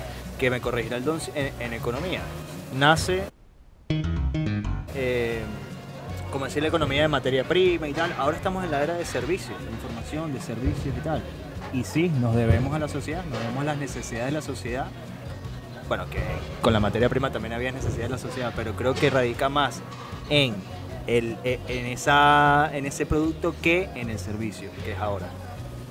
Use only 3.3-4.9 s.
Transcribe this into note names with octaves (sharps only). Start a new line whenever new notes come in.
D#3
E2
C2
D#3
G#2
F#1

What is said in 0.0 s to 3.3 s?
que me corregirá el Don en, en economía, nace...